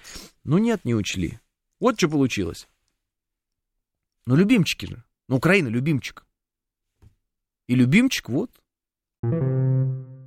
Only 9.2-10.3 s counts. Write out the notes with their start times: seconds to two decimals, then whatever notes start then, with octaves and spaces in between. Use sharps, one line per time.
9.23 A#2
9.32 E3
9.41 C3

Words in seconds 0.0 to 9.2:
Ну нет, не учли. Вот что получилось. Ну, любимчики же. Ну, Украина любимчик. И любимчик вот.